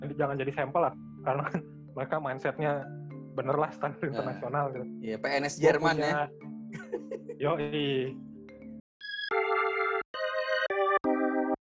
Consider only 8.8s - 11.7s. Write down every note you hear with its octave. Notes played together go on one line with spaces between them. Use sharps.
G#6
G4 A4 F5
C5 D#5 F#6
G4 D5
C4 D#4 G4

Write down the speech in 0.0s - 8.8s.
jangan jadi sampel lah, karena mereka mindsetnya bener lah standar Ya. internasional gitu. Iya PNS Gua Jerman punya- ya. Yoi.